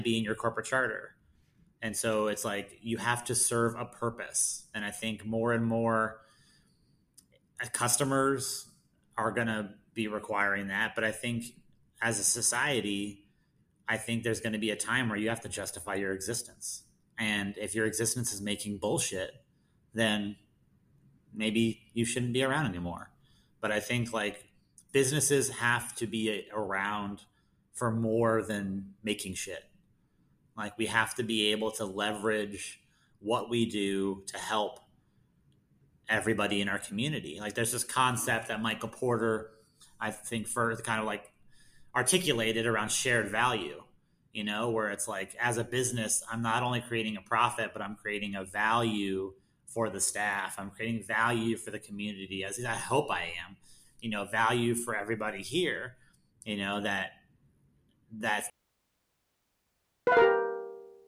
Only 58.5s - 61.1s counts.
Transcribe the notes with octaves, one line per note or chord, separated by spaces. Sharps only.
G4 A#4 B4 F5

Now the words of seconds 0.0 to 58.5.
be in your corporate charter. And so it's like you have to serve a purpose. And I think more and more uh, customers are going to be requiring that. But I think as a society, I think there's going to be a time where you have to justify your existence. And if your existence is making bullshit, then maybe you shouldn't be around anymore. But I think like businesses have to be around for more than making shit. Like we have to be able to leverage what we do to help everybody in our community. Like there's this concept that Michael Porter, I think, first kind of like articulated around shared value. You know, where it's like as a business, I'm not only creating a profit, but I'm creating a value for the staff. I'm creating value for the community, as I hope I am. You know, value for everybody here. You know that that's